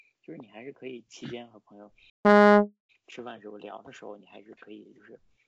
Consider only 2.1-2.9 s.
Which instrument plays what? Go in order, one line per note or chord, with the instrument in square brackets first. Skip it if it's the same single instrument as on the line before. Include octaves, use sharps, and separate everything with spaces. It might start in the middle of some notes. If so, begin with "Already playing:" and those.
[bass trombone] G#3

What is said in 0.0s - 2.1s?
就是你还是可以期间和朋友